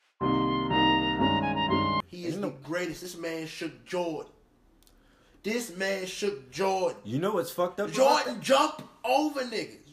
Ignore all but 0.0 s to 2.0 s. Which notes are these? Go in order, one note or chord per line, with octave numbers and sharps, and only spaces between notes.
C2 C3 D#3 A#3 D#4 C6
C2 C3 D#3 A#3 D#4 A#5
G2 D#3 G#3 C#4 A#5
G#5
A#5
G2 D#3 G#3 C#4 C6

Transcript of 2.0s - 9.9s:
He is Ain't the no- greatest. This man shook Jordan. This man shook Jordan. You know what's fucked up? Jordan that? jump over niggas.